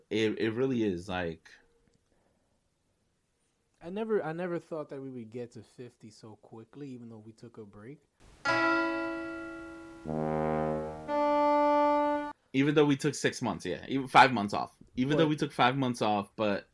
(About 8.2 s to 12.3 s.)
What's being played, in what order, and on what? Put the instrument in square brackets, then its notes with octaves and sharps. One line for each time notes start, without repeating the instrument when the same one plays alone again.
[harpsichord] C#4 E4
[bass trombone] D#2
[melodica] D4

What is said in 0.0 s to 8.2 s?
It it really is. Like, I never, I never thought that we would get to 50 so quickly, even though we took a break.